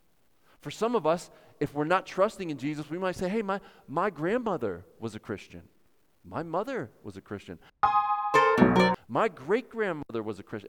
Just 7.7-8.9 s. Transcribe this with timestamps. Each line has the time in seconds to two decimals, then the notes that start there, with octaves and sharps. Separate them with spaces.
7.83 G#5 C6 D#6
8.34 A4 A#4 C5
8.57 B1 G#2 B2
8.76 F#3 A#4 C5 D5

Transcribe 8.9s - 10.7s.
My great grandmother was a Christian.